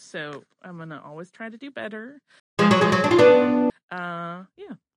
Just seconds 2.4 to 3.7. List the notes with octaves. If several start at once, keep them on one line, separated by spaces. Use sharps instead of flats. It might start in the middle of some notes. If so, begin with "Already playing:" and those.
F3 G#3
F#3
F3 G#3
F#3
D4
F4
B3 D4